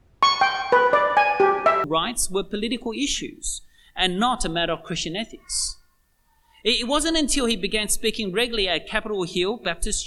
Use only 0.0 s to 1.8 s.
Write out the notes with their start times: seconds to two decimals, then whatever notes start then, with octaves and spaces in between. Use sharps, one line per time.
0.23 C#6
0.41 G5
0.72 B4
0.93 D5
1.17 G#5
1.40 G4
1.66 E5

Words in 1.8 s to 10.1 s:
rights were political issues and not a matter of Christian ethics. It wasn't until he began speaking regularly at Capitol Hill Baptist